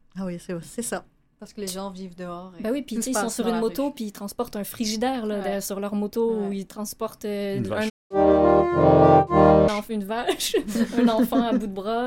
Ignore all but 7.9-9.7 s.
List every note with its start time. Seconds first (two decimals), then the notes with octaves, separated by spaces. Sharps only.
8.13 D#2 D#3 G3 G4
8.27 G4
8.42 F4
8.71 F2 C3 D#3 G3
9.01 G4
9.30 D#2 D#3 G3 F4